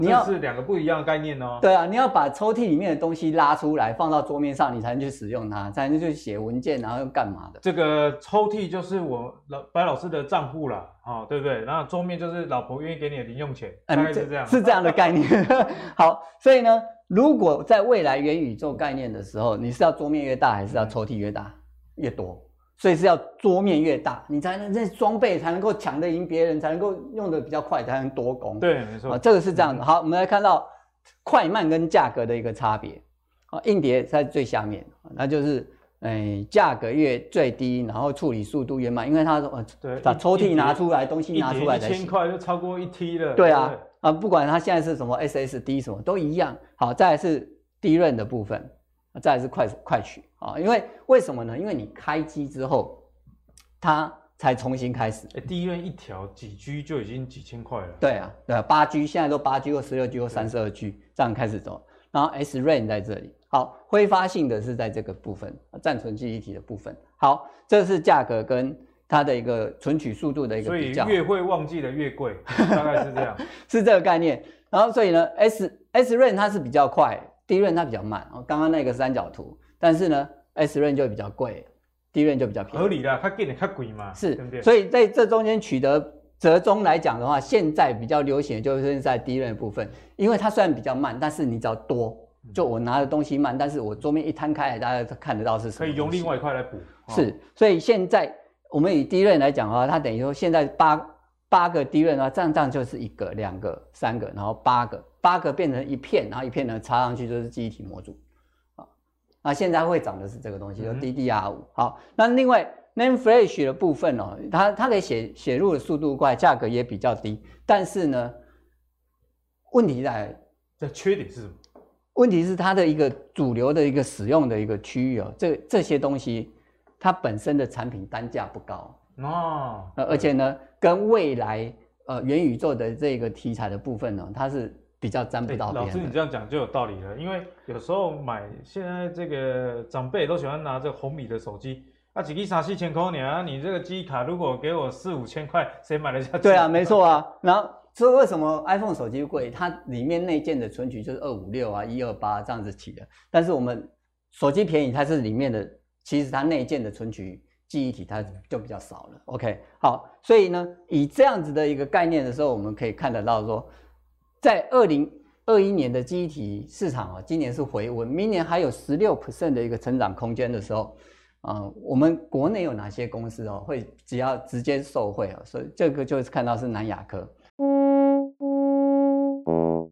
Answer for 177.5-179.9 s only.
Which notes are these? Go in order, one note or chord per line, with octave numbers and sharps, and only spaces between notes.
C#4
C#4
E2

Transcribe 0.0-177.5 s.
你要是两个不一样的概念哦。对啊，你要把抽屉里面的东西拉出来，放到桌面上，你才能去使用它，才能去写文件，然后又干嘛的。这个抽屉就是我老白老师的账户啦，啊，对不对？然后桌面就是老婆愿意给你的零用钱，大概是这样，是这样的概念。好，所以呢。如果在未来元宇宙概念的时候，你是要桌面越大，还是要抽屉越大越多？所以是要桌面越大，你才能这装备才能够抢得赢别人，才能够用的比较快，才能多攻。对，没错。啊，这个是这样的。好，我们来看到快慢跟价格的一个差别。啊，硬碟在最下面，那就是，哎，价格越最低，然后处理速度越慢，因为它呃，对，把抽屉拿出来，东西拿出来才行。一千块就超过一 T 了。对啊。啊，不管它现在是什么 SSD 什么都一样。好，再来是 DRAM 的部分，再来是快快取啊。因为为什么呢？因为你开机之后，它才重新开始。哎，DRAM 一条几 G 就已经几千块了。对啊，对啊，八 G 现在都八 G 或十六 G 或三十二 G 这样开始走。然后 SRAM 在这里，好，挥发性的是在这个部分，暂存记忆体的部分。好，这是价格跟它的一个存取速度的一个比较。所以越会忘记的越贵，大概是这样。是这个概念。然后所以呢，S S r a n 它是比较快，D r a n 它比较慢。哦，刚刚那个三角图，但是呢，S r a n 就比较贵，D r a n 就比较便宜。合理的，它贵点它贵嘛。是，对对，所以在这中间取得。折中来讲的话，现在比较流行的就是在 DRAM 的部分，因为它虽然比较慢，但是你只要多，就我拿的东西慢，但是我桌面一摊开来，大家看得到是什么。可以用另外一块来补。是，所以现在 我们以 DRAM 来讲的话，它等于说现在八 八个 DRAM 啊，这样这样就是一个、两个、三个，然后八个，八个变成一片，然后一片呢插上去就是记忆体模组 啊。那现在会涨的是这个东西，就 DDR 五。好，那另外。NAND Flash 的部分哦，它它可以写写入的速度快，价格也比较低，但是呢，问题在这缺点是什么？问题是它的一个主流的一个使用的一个区域哦，这这些东西它本身的产品单价不高哦，而且呢，跟未来呃元宇宙的这个题材的部分呢，它是比较沾不到边。老师，你这样讲就有道理了，因为有时候买现在这个长辈都喜欢拿这个红米的手机。啊，几个三四千块呢？你这个记忆卡如果给我四五千块，谁买得下去？对啊，没错啊。然后，所以为什么 iPhone 手机贵？它里面内建的存取就是二五六啊、一二八这样子起的。但是我们手机便宜，它是里面的，其实它内建的存取记忆体它就比较少了。OK，好，所以呢，以这样子的一个概念的时候，我们可以看得到说，在二零 二一年的记忆体市场啊，今年是回温，明年还有十六 percent 的一个成长空间的时候。啊、嗯，我们国内有哪些公司哦，会只要直接受惠哦，所以这个就是看到是南亚科，